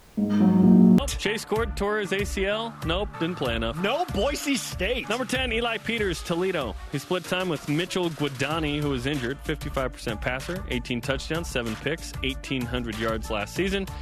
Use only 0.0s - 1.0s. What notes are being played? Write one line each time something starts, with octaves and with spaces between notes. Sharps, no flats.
G#2
F#3
A#1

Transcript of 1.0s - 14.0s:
Nope. Chase Cord tore his ACL. Nope, didn't play enough. No Boise State. Number 10, Eli Peters, Toledo. He split time with Mitchell Guadagni, who was injured. 55% passer, 18 touchdowns, 7 picks, 1,800 yards last season.